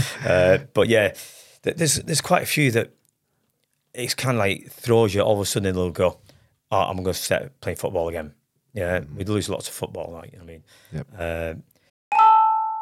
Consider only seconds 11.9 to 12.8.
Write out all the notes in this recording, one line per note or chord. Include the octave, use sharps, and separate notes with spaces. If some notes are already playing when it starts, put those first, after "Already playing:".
G#5 A5 E6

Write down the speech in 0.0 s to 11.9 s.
Uh, but yeah, th- there's there's quite a few that it's kind of like throws you. All of a sudden, they'll go, "Oh, I'm going to start playing football again." Yeah, we lose lots of football. Like you know what I mean, Yep. uh,